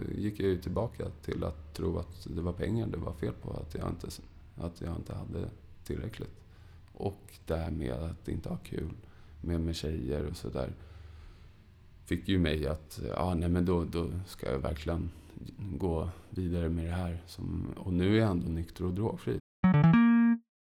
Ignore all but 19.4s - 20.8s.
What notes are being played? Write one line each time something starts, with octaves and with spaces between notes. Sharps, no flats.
F#3
D3
E3
A#3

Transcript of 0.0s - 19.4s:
gick jag ju tillbaka till att tro att det var pengar det var fel på. Att jag inte, att jag inte hade tillräckligt. Och det här med att inte ha kul med, med tjejer och sådär. fick ju mig att, ja nej men då, då ska jag verkligen gå vidare med det här. Som, och nu är jag ändå nykter och drogfri.